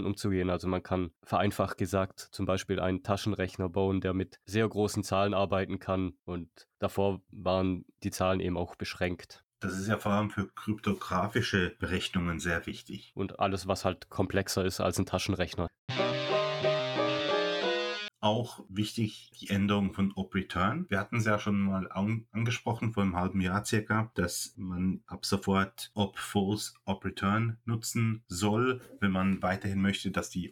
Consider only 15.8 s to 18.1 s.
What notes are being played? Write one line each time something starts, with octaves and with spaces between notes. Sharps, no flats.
C3
B2 D#4 G4 D5
C3
D3 G4 C5 D#5
D3 G4 C5 D#5
C3
B2 D#4 G#4 D5
C3
D3
F3 D#4 G#4 D5
G#3 F4 B4 F5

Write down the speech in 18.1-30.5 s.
Auch wichtig die Änderung von OP-Return. Wir hatten es ja schon mal an angesprochen vor einem halben Jahr circa, dass man ab sofort OP-False OP-Return nutzen soll, wenn man weiterhin möchte, dass die